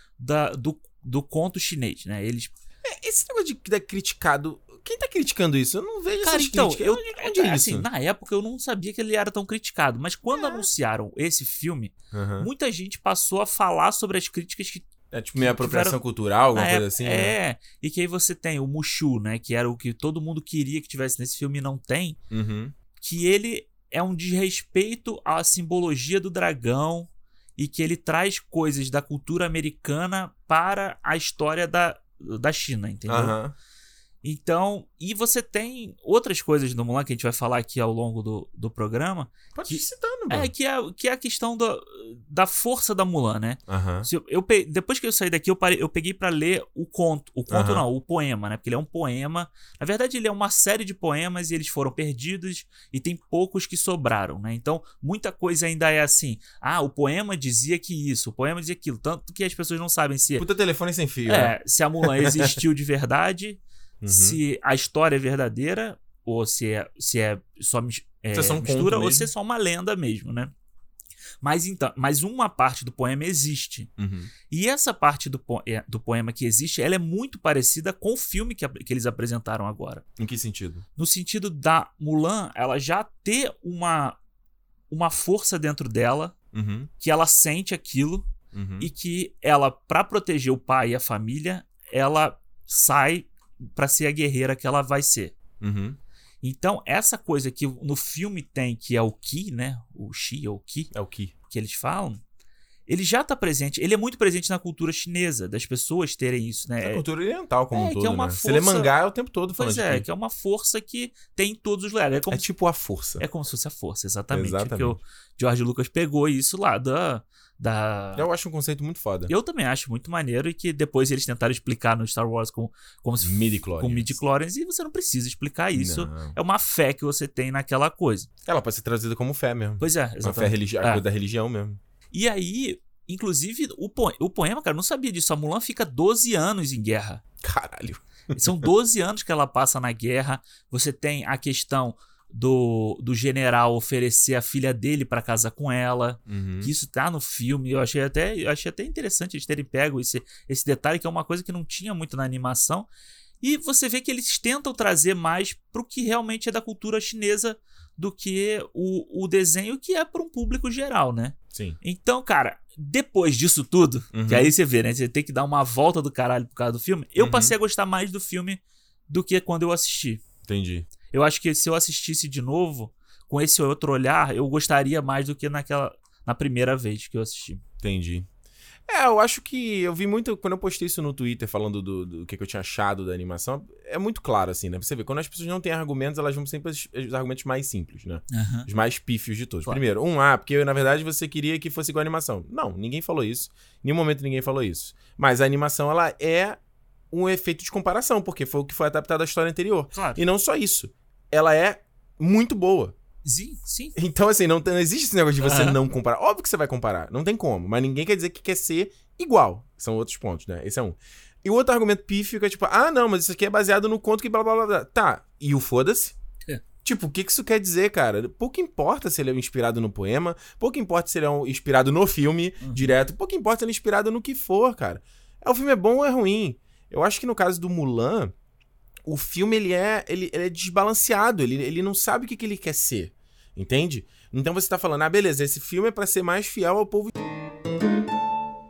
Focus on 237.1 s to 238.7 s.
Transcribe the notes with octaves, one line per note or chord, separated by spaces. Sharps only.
D#3 D4
E3
G#3 A3 D4 D#4 F4
D2 A5